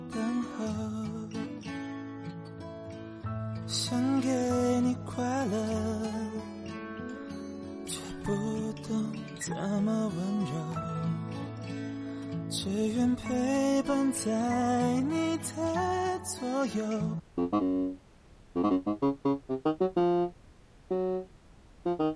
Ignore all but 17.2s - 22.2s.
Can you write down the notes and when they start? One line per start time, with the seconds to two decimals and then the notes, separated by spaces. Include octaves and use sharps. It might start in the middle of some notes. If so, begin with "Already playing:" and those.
17.37 F2
17.52 G#2
17.60 F#2
18.55 F2
18.63 G#2
18.70 F#2
18.86 G#2
19.02 C#3
19.25 C#3
19.49 C3
19.65 D#3
19.80 F#3
19.96 F3
20.90 F#3
21.85 F3
21.99 D#3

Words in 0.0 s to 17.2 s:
等候？想给你快乐，却不懂怎么温柔。只愿陪伴在你的左右，